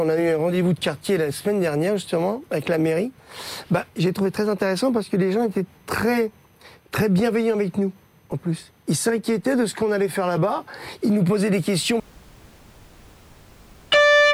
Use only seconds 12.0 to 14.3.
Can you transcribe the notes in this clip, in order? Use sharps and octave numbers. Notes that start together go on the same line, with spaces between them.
D5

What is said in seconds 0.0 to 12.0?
On a eu un rendez-vous de quartier la semaine dernière, justement, avec la mairie. Bah, j'ai trouvé très intéressant parce que les gens étaient très, très bienveillants avec nous en plus. Ils s'inquiétaient de ce qu'on allait faire là-bas. Ils nous posaient des questions.